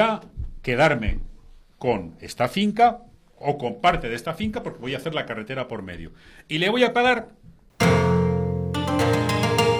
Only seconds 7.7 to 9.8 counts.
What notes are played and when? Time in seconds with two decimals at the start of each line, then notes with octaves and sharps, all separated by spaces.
7.80 F2 C3 F3 A#3
8.74 D4
8.87 C4
8.99 A#2 F3 A#3
9.13 G#3
9.29 G#3
9.43 A#3
9.58 A#3